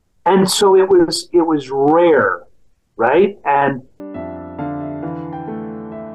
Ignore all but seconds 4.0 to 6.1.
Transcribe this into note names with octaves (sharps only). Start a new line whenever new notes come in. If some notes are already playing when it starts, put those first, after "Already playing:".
Already playing: G3 D4
F2 E5
E5
D3 F5
E5
E3 F5
G5
A3
E5